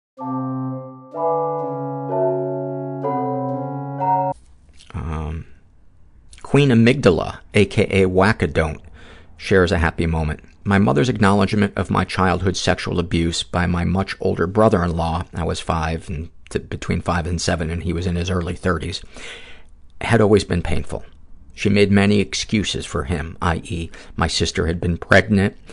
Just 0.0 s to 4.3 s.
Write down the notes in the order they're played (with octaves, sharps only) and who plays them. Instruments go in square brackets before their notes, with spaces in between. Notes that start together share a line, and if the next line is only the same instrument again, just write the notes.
[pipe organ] C3 C4 [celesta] C5 F5 A5 D6
[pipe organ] D3 D4 [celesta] B4 E5 G#5 B5 D6
[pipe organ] C#3 C#4
[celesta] F#4 A#4 C#5 E5 A5
[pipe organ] C3 C4 [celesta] A4 C#5 F#5 B5
[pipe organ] C#3 C#4
[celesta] C#5 F#5 A#5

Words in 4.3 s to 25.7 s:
Um, Queen Amygdala, aka Wackadon't, shares a happy moment. My mother's acknowledgement of my childhood sexual abuse by my much older brother-in-law, I was five, and t- between five and seven, and he was in his early 30s, had always been painful. She made many excuses for him, i.e., my sister had been pregnant,